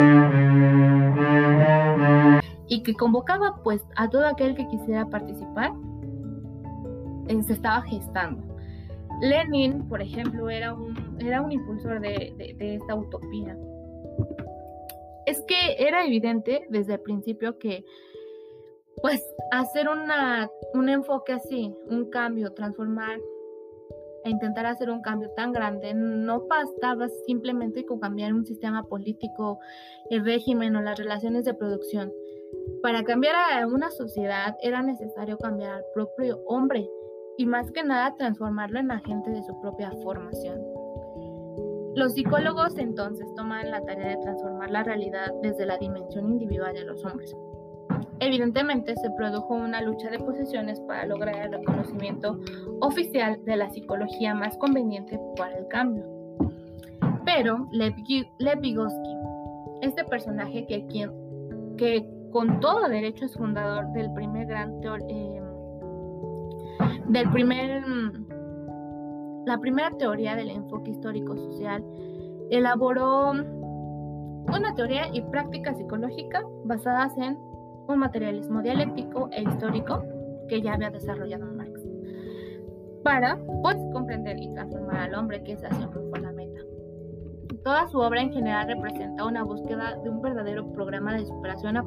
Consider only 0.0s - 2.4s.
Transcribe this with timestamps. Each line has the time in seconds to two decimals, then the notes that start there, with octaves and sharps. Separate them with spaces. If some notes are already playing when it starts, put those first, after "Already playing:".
Already playing: D3
0.31 C#3
1.15 D3
1.57 D#3
1.99 D3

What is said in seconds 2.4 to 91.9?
y que convocaba pues a todo aquel que quisiera participar eh, se estaba gestando. Lenin, por ejemplo, era un, era un impulsor de, esta utopía. Es que era evidente desde el principio que, pues, hacer una, un enfoque así, un cambio, transformar e intentar hacer un cambio tan grande, no bastaba simplemente con cambiar un sistema político, el régimen o las relaciones de producción. Para cambiar a una sociedad era necesario cambiar al propio hombre, y más que nada transformarlo en agente de su propia formación. Los psicólogos entonces toman la tarea de transformar la realidad desde la dimensión individual de los hombres. Evidentemente se produjo una lucha de posiciones para lograr el reconocimiento oficial de la psicología más conveniente para el cambio. Pero Lev, Vygotsky, este personaje que, quien, que con todo derecho es fundador del primer gran teórico, eh, del primer, la primera teoría del enfoque histórico-social, elaboró una teoría y práctica psicológica basadas en un materialismo dialéctico e histórico que ya había desarrollado Marx, para pues comprender y transformar al hombre, que esa siempre fue la meta. Toda su obra en general representa una búsqueda de un verdadero programa de superación a